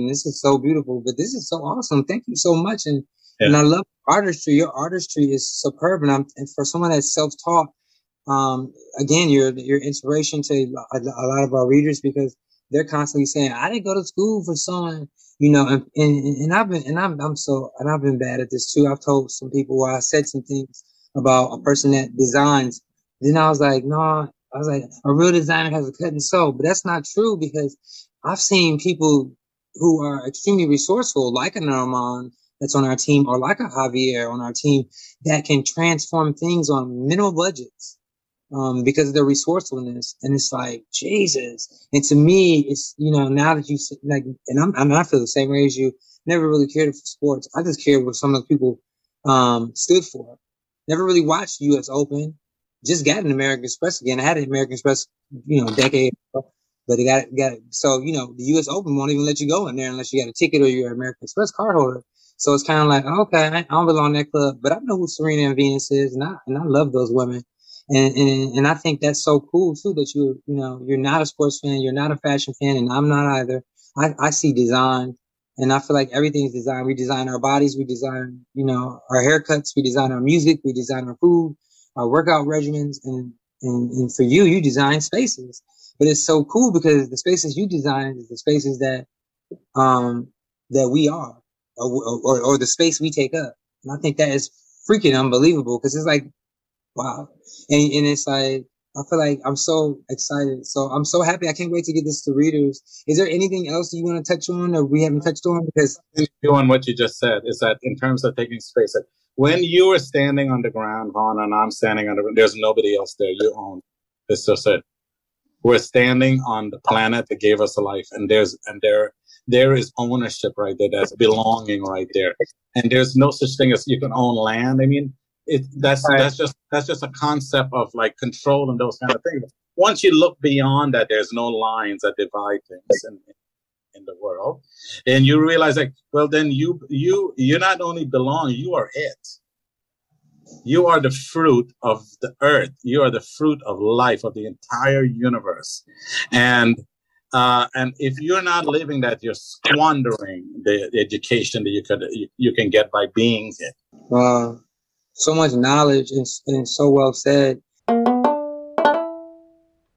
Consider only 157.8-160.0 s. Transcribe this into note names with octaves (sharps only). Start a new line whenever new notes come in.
A#3
B3
D4
E4
D4
E4